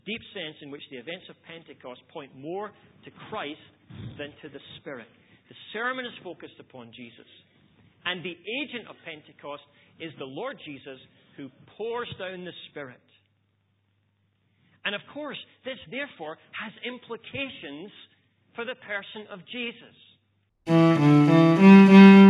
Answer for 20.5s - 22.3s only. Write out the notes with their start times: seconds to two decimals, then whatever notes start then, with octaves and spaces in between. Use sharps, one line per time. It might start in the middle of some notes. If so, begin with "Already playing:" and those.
20.69 E3
20.99 D3
21.30 E3
21.60 G3
21.90 G3